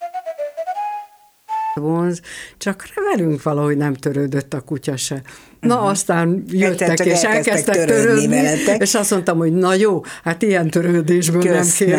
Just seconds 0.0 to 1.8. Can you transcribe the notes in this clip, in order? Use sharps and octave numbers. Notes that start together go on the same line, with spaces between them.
F5
F#5
E5
D5
E5
F#5
G#5
A5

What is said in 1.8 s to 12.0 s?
vonz, csak velünk valahogy nem törődött a kutya se. Na, uh-huh. aztán jöttek csak és elkezdtek törődni törődni, veletek. és azt mondtam, hogy na jó, hát ilyen törődésből nem Kösz, kérek.